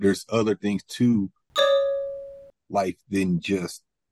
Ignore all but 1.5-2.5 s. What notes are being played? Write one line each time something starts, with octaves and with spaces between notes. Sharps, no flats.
C#5 D5 D6 D#6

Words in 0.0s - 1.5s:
there's other things to